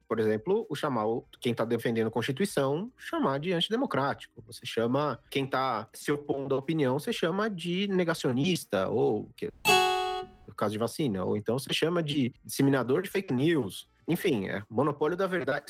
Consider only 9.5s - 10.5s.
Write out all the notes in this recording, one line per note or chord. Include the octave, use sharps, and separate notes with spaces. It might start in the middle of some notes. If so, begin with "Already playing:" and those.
F#4 G#4 A5